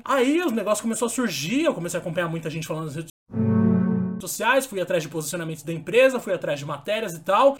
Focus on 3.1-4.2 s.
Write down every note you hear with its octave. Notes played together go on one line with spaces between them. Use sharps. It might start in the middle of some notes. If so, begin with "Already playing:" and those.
G#2 C3 F#3 A3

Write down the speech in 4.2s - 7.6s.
sociais, fui atrás de posicionamentos da empresa, fui atrás de matérias e tal.